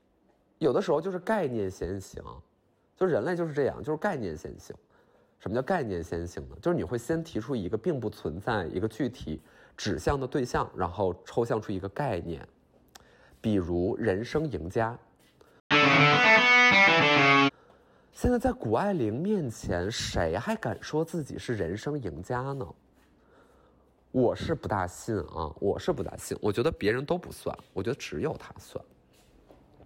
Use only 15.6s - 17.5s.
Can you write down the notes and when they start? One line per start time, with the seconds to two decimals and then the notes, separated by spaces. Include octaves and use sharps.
15.72 D3
15.83 C#3
15.93 E3
15.99 D3
16.12 B3
16.24 A3
16.35 B3
16.72 G3
16.88 E3
17.01 D3
17.17 C#3